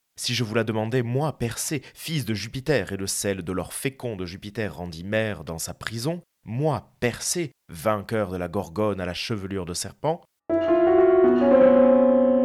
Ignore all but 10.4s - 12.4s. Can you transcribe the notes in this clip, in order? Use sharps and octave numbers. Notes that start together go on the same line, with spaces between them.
E4
F4
F#4
F#4
B3
C#4
C4
B3